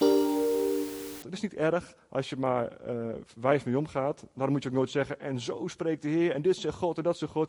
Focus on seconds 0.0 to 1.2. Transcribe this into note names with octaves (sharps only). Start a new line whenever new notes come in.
D4 G4 A#4